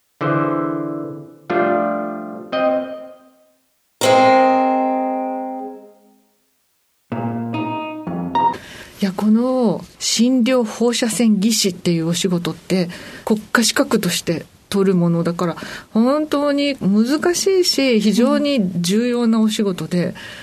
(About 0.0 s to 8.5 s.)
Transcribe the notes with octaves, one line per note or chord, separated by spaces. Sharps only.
D3 E3 G#4 C5
F3 G3 A3 D4 F4
C4 D#5 G5
G#3 C4 A#4
A#2
D#4
F2
A#5